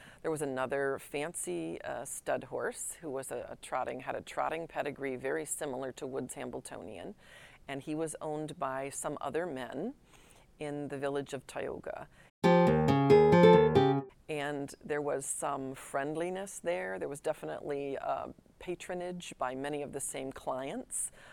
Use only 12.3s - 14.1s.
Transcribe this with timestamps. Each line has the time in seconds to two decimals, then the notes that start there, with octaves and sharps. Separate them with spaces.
12.44 F3 G4
12.67 D#2
12.88 C#3
13.10 D#2 G#4
13.32 F3
13.43 A4
13.53 D#2
13.75 C#3 G4